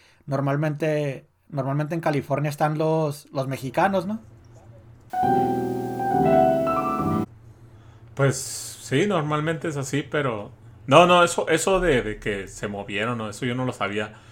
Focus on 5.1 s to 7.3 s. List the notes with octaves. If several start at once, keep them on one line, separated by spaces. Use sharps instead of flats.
F#5
E1 E2 C3 F#3 G5
G5
D2 C3 E3 G3 F#5
E5
F#5
E6
D6
A1 G2 E3 D6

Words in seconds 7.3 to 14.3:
Pues sí, normalmente es así, pero... No, no, eso, eso de, de que se movieron, ¿no? eso yo no lo sabía.